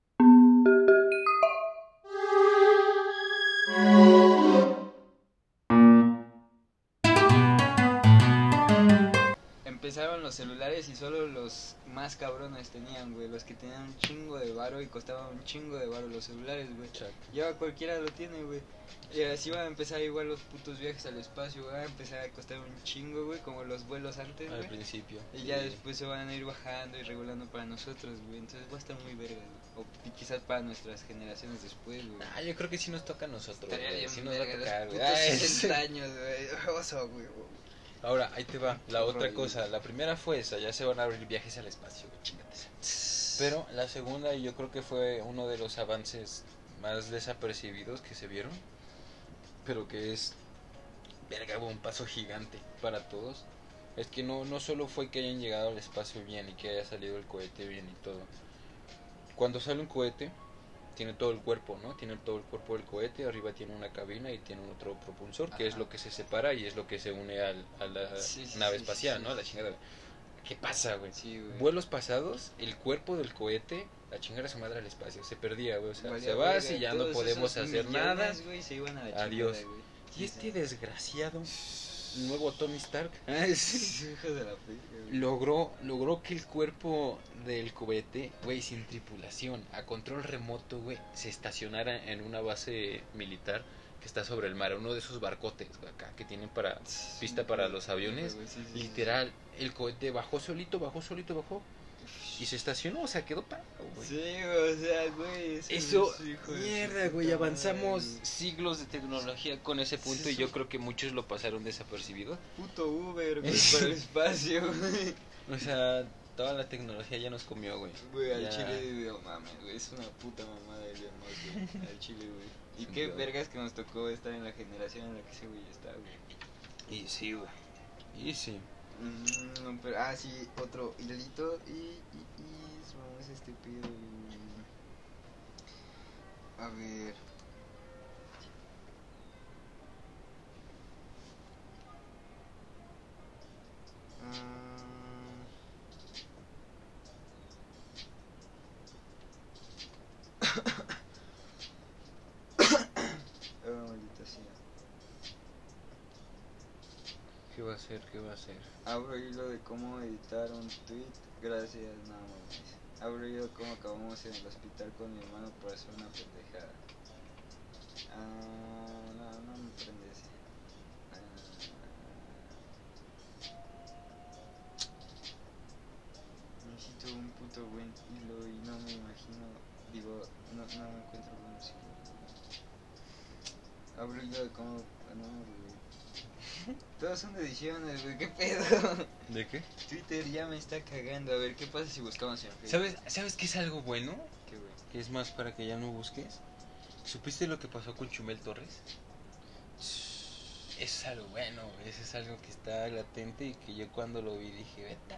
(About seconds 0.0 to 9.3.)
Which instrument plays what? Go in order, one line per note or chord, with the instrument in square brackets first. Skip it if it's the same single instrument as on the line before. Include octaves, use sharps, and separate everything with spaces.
[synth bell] B3
G4
G4
D#7
D#6
E5
[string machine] G4 G#4
G#6
G#3 F#4 C#5 B5
G3 C#4 D#4 C5
[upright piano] A#2
[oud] E4
G4
B2
C#4
B3
A2
B2
D4
G#3
G3
C5